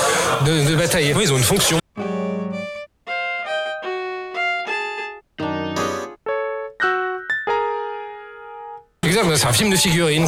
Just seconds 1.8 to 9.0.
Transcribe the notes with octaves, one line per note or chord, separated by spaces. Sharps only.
G#2 F#3 G#3 F#4 G4 C#5 D5
D5
C5 F5
D#5 G5
F#4
F5
G#4 A5
F#2 D#3 D4 D#4
G3 B3 C#4 F4 G#4 F#5
A4 C#5
F#4 E6 F#6 G6 A#6
A6
G#4 A#4 G#5 A#5